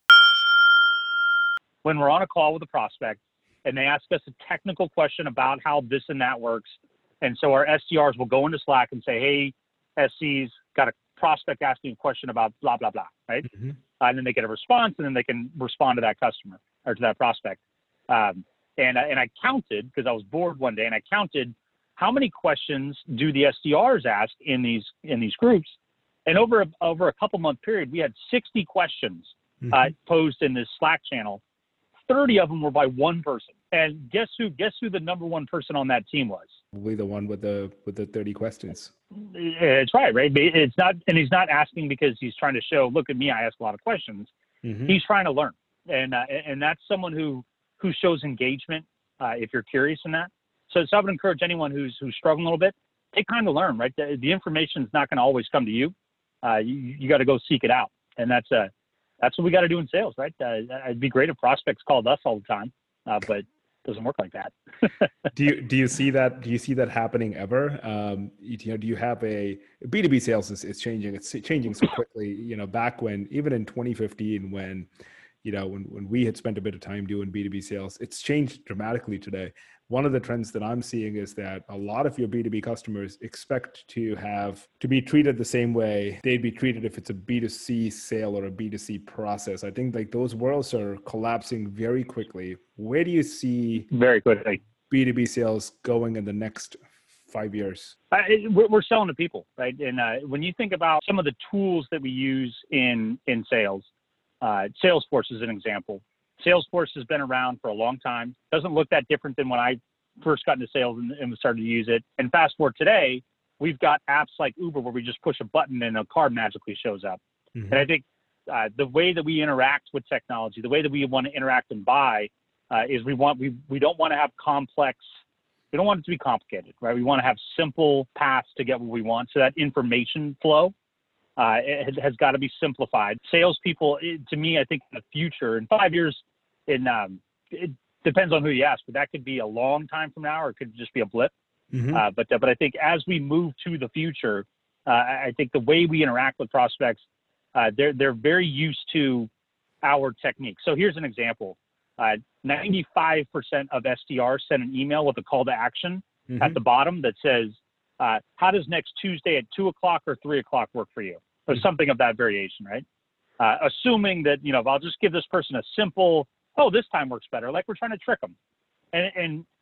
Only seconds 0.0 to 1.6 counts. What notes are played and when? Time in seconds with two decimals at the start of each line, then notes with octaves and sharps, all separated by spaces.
0.10 F6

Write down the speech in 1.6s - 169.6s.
when we're on a call with a prospect and they ask us a technical question about how this and that works. And so our SDRs will go into Slack and say, hey, SCs, got a prospect asking a question about blah, blah, blah, right? Mm-hmm. Uh, and then they get a response and then they can respond to that customer or to that prospect. Um, and, and I counted because I was bored one day and I counted how many questions do the SDRs ask in these in these groups? And over a, over a couple month period, we had 60 questions uh, mm-hmm. uh, posed in this Slack channel. 30 of them were by one person. And guess who? Guess who the number one person on that team was? Probably the one with the with the 30 questions. It's right, right? It's not, and he's not asking because he's trying to show, look at me, I ask a lot of questions. Mm-hmm. He's trying to learn, and uh, and that's someone who who shows engagement. Uh, if you're curious in that, so, so I would encourage anyone who's who's struggling a little bit, take time to learn. Right, the, the information is not going to always come to you. Uh, you you got to go seek it out, and that's uh that's what we got to do in sales, right? Uh, it'd be great if prospects called us all the time, uh, but doesn't work like that. do you do you see that? Do you see that happening ever? Um, you, you know, do you have a B two B sales is, is changing? It's changing so quickly. You know, back when even in 2015, when you know when when we had spent a bit of time doing B two B sales, it's changed dramatically today one of the trends that I'm seeing is that a lot of your B2B customers expect to have to be treated the same way they'd be treated if it's a B2C sale or a B2C process. I think like those worlds are collapsing very quickly. Where do you see very quickly B2B sales going in the next five years? Uh, it, we're selling to people, right? And uh, when you think about some of the tools that we use in in sales, uh, Salesforce is an example. Salesforce has been around for a long time. Doesn't look that different than when I first got into sales and, and started to use it. And fast forward today, we've got apps like Uber where we just push a button and a car magically shows up. Mm-hmm. And I think uh, the way that we interact with technology, the way that we want to interact and buy, uh, is we want we we don't want to have complex. We don't want it to be complicated, right? We want to have simple paths to get what we want. So that information flow uh, it has got to be simplified. Salespeople, to me, I think in the future, in five years, in um, it depends on who you ask, but that could be a long time from now, or it could just be a blip. Mm-hmm. Uh, but uh, but I think as we move to the future, uh, I think the way we interact with prospects, uh, they're they're very used to our technique. So here's an example: 95% uh, of SDRs send an email with a call to action mm-hmm. at the bottom that says, uh, "How does next Tuesday at two o'clock or three o'clock work for you?" Or something of that variation, right? assuming that you know, if I'll just give this person a simple oh, this time works better. Like we're trying to trick them. And, and